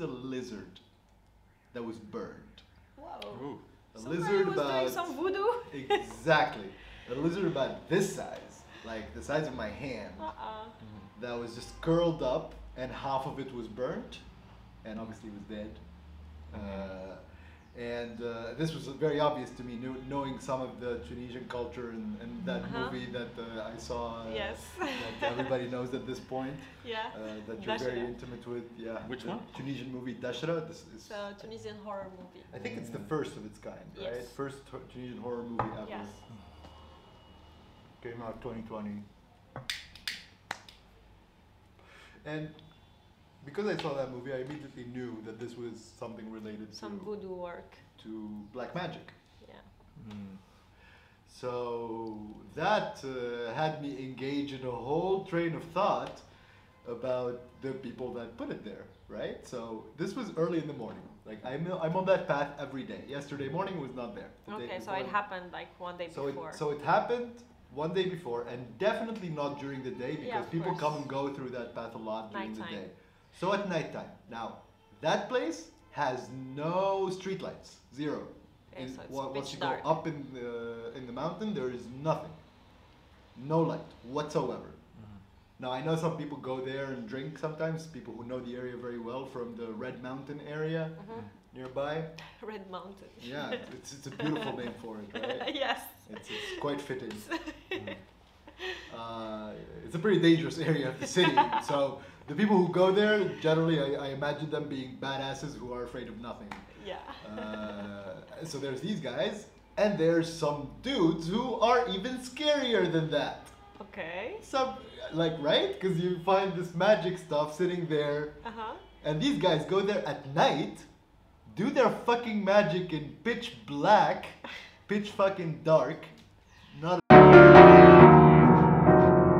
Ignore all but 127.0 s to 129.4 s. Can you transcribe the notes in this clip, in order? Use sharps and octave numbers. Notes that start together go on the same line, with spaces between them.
D2 D3 F#3 D#4 F#4
D4 F4
F2 D3 F3 D#4 F#4
D#2 D#3 F#3
F1 D#2 D#3 F#3
F#1 F2 F3 D#4 F#4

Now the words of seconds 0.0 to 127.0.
a lizard that was burned. Whoa. ooh. A Somebody lizard was about doing some voodoo. exactly a lizard about this size, like the size of my hand, Uh-uh. that was just curled up, and half of it was burnt, and obviously was dead. Uh, and uh, this was very obvious to me, knew, knowing some of the Tunisian culture and, and that Uh-huh. movie that uh, I saw. Uh, Yes. that everybody knows at this point. Yeah. Uh, that you're very intimate with. Yeah. Which the one? Tunisian movie Dachra. This is. It's a Tunisian horror movie. I think it's the first of its kind, right? Yes. First ho- Tunisian horror movie ever. Yes. Came out 2020. And because I saw that movie, I immediately knew that this was something related Some to, voodoo work. to black magic. Yeah. Mm. So that uh, had me engage in a whole train of thought about the people that put it there, right? So this was early in the morning. Like I'm, I'm on that path every day. Yesterday morning was not there. The Okay, so it happened like one day so before. it, so it happened one day before, and definitely not during the day because of people course. come and go through that path a lot during the Nighttime. day. So at nighttime. Now, that place has no streetlights, zero. Okay, In- so it's wa- once pitch you dark. go up in the in the mountain, there is nothing, no light whatsoever. Now I know some people go there and drink sometimes. People who know the area very well from the Red Mountain area Mhm. nearby. Red Mountain. Yeah, it's, it's a beautiful name for it, right? yes. It's, it's quite fitting. Uh, it's a pretty dangerous area of the city. so the people who go there, generally, I, I imagine them being badasses who are afraid of nothing. Yeah. Uh, so there's these guys, and there's some dudes who are even scarier than that. okay. Some, like, right? Because you find this magic stuff sitting there, Uh huh. and these guys go there at night, do their fucking magic in pitch black, pitch fucking dark, not